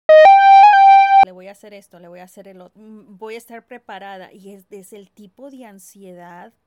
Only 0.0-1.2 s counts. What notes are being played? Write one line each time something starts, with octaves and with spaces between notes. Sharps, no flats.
D#5
G5
G#5
G5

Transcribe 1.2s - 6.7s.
le voy a hacer esto, le voy a hacer el otro, mm, voy a estar preparada y es, es el tipo de ansiedad